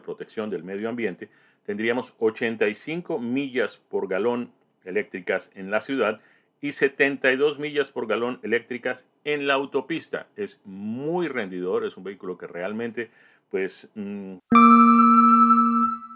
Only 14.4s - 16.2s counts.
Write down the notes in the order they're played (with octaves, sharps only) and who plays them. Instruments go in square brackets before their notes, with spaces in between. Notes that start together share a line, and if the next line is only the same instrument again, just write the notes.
[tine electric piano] A#3 D6 [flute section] E6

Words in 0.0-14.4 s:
Protección del Medio Ambiente, tendríamos 85 millas por galón eléctricas en la ciudad y 72 millas por galón eléctricas en la autopista. Es muy rendidor, es un vehículo que realmente pues mm,